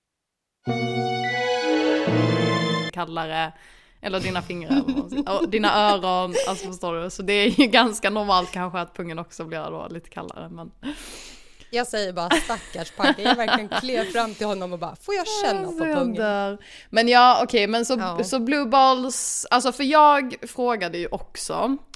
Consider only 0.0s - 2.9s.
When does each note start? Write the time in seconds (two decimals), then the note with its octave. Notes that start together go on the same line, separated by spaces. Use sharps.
0.67 B2 A#3 F#5
1.24 B4 G#5 F#6 B6
1.60 D#4 A4 C#5
2.07 A#2 E3 F3 A3 C6 A6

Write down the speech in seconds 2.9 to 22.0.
kallare. Eller dina fingrar, och dina öron, alltså förstår du? Så det är ju ganska normalt kanske att pungen också blir då lite kallare. Men... Jag säger bara stackars pojke. Jag verkligen klev fram till honom och bara, får jag känna på pungen? Men ja, okej, men så, Ja. så Blue Balls, alltså för jag frågade ju också.